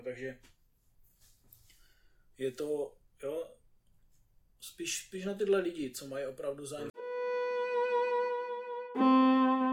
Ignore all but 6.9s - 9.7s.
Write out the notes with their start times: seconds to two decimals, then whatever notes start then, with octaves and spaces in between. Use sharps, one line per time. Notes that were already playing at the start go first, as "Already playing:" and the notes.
7.01 B4
8.97 C4